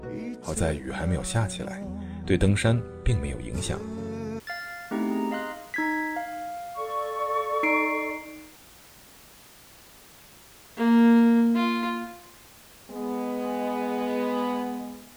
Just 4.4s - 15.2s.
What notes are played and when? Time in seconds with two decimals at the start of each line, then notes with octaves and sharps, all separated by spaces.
4.47 F5 F6 A6
4.91 A3 B3 C4 D#4 E4 G4
5.10 G#4 A#5
5.31 D#5 F5 C6 F#6
5.74 D#4 G#6 B6
6.16 F5
6.77 A4 D5 C#6
7.63 D#4 C7 D7
10.76 A#3
11.55 F4
12.91 G#3 B3